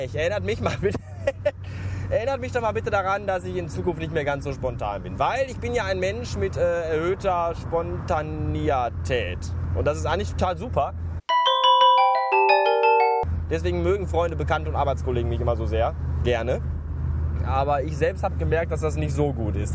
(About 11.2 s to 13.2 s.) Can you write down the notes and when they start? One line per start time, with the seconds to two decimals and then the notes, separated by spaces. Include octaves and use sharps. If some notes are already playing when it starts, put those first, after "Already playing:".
11.29 E5 B5
11.46 C5 C6
11.64 C5 B5
11.81 C5 B5
11.98 G5
12.15 E5
12.32 G4 A5
12.49 D5 G#5
12.66 A#4 G#5
12.83 A#4 A5
13.00 F#5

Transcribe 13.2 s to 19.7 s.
Deswegen mögen Freunde, Bekannte und Arbeitskollegen mich immer so sehr. Gerne. Aber ich selbst habe gemerkt, dass das nicht so gut ist.